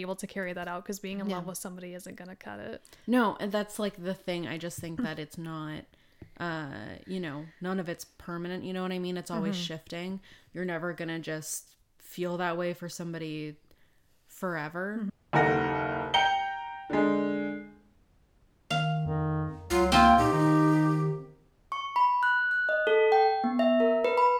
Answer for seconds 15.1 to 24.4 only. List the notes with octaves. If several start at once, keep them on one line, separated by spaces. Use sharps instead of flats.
F#1 D#2 A4 A#4 F#5 A#6
G5 A#5 G6 C#7 G7
D3 G#3
D#3 F5
F2 D#3
C#2 F#3 F4
A#3 C4 F4 G5
A#2 D#4 G4
D#3 D#4
C#6
B5
F#6
F#6
D#5
A4
G5
B3
E5
A#4
B4
B5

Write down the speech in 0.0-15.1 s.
able to carry that out because being in love with somebody isn't gonna cut it No, and that's like the thing. I just think that it's not uh, you know, none of it's permanent, you know what I mean? It's always shifting. You're never going to just feel that way for somebody forever.